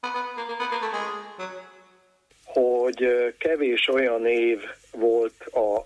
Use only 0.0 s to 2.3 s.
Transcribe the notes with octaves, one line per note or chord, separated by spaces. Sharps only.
B3
B3
A#3
A#3
B3
A#3
A3
G#3
F#3